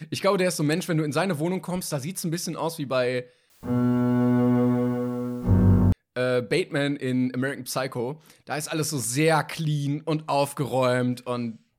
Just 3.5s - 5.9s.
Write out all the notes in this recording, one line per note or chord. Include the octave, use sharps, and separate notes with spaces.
B2
G1 F#2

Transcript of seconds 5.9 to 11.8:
äh, Bateman in American Psycho. Da ist alles so sehr clean und aufgeräumt und